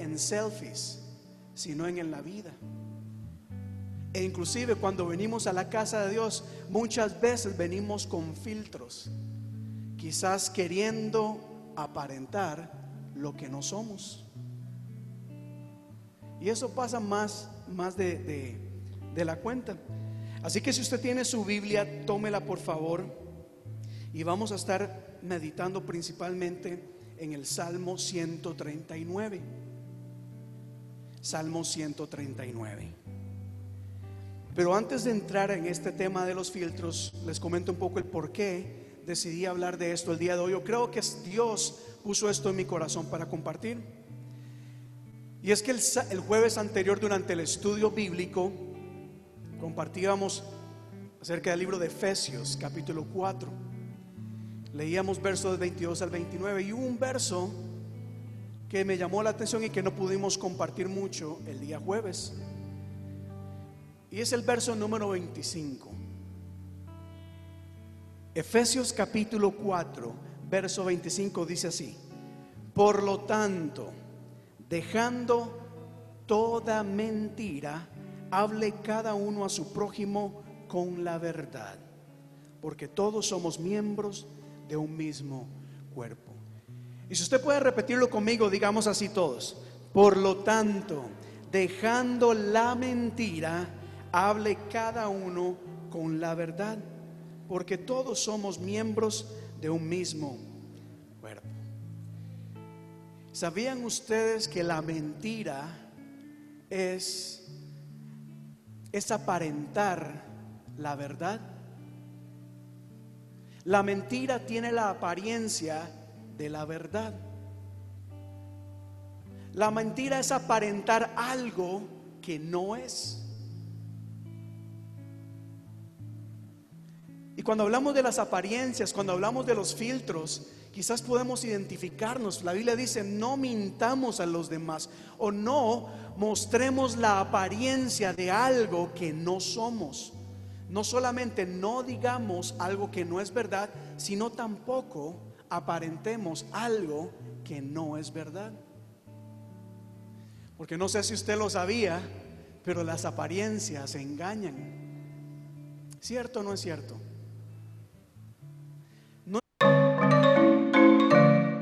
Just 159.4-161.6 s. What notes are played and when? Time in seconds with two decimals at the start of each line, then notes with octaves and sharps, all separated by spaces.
159.61 D3 G3 C4 C#5 C#6
159.98 D3 G3 C4
160.11 D5 D6
160.23 C#5 C#6
160.36 A3 C#4 E4
160.74 A3 C#4 E4 C5 C6
161.00 C#6
161.10 D3 F3 A3 D5 D6